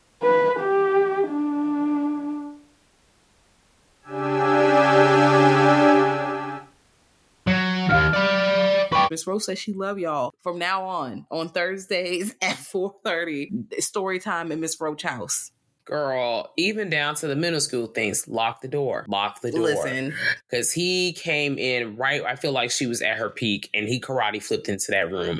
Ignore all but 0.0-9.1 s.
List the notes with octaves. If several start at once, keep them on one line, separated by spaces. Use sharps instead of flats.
B4
G4
D4
C#3 D4 G4 G#5 E6
F#3 C#5
D#2 G#2 F5 F6
D5 B5
B4 D5 G5 C#6